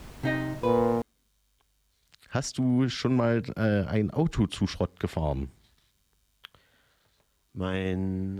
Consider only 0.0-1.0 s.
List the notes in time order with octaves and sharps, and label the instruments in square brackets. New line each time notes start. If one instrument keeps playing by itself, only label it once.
[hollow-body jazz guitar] C3 D#4 D#5
[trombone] A#2 [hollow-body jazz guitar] B4